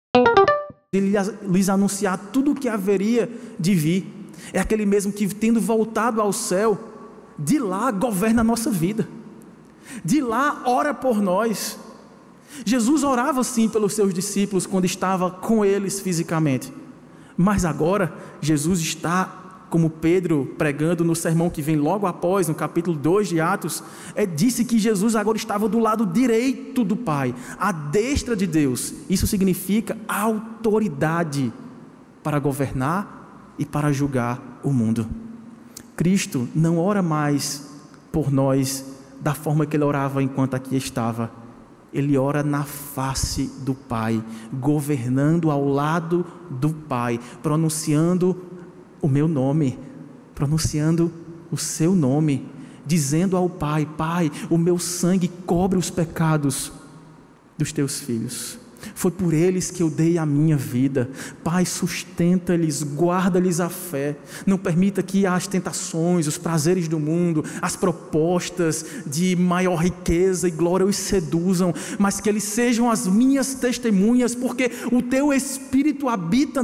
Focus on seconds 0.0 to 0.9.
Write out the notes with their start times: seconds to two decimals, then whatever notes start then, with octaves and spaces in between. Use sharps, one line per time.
0.15 B3
0.26 A#4
0.37 G4
0.48 D5